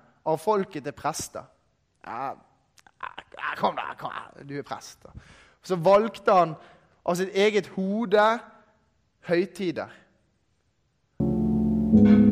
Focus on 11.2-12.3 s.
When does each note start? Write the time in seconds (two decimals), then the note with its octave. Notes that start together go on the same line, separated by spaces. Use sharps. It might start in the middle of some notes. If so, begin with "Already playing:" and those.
Already playing: D2 C#3 F3 A3 C#4
11.92 G#2 G#3 B3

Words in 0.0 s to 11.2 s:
av folket til prester. Ja, kom da, kom da, du er prest. Så valgte han av sitt eget hode høytider.